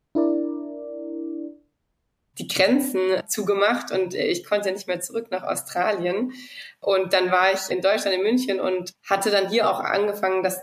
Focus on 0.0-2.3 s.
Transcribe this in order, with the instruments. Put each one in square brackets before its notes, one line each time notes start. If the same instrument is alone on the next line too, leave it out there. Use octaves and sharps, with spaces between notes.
[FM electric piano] D4 E4 A#4 D5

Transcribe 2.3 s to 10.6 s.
die Grenzen zugemacht und ich konnte nicht mehr zurück nach Australien. Und dann war ich in Deutschland, in München und hatte dann hier auch angefangen, das,